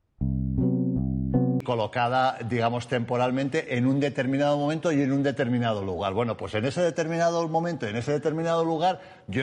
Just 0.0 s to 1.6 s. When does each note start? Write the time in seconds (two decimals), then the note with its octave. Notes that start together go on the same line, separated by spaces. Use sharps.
0.21 C2
0.58 C3 F#3 B3
0.96 C2
1.34 C3 F#3 B3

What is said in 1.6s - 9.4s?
colocada, digamos, temporalmente en un determinado momento y en un determinado lugar. Bueno, pues en ese determinado momento, en ese determinado lugar, yo